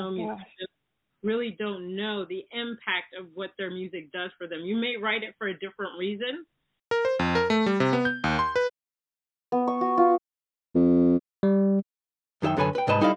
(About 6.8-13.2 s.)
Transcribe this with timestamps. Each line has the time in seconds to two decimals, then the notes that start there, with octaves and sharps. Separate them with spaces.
6.91 A#4
7.05 C5
7.19 F2
7.35 A#4
7.50 A3
7.66 G3
7.80 C3
7.93 B3
8.05 G6
8.24 D#2
8.39 C6
8.56 B4
9.52 B3
9.67 C#6
9.81 F#4
9.98 F4
10.75 F2
11.43 G3
12.42 F#2 D#3 G4 E5 G5
12.57 F#2 D3 A4 B4 C#5 G#5
12.75 B4 G5
12.87 C2 G#2 B4 D#5 A5 B5
13.01 G3 D#4 E4 A4 D#5 F5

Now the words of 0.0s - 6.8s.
know gosh. musicians really don't know the impact of what their music does for them. You may write it for a different reason,